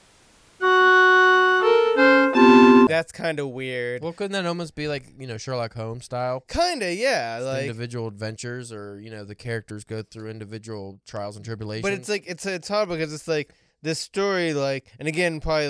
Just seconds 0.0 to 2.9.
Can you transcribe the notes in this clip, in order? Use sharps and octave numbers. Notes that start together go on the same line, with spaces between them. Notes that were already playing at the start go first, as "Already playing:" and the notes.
F#4 F#5
A4 A#4
C#4 C5
B3 C4 F4 G4 A5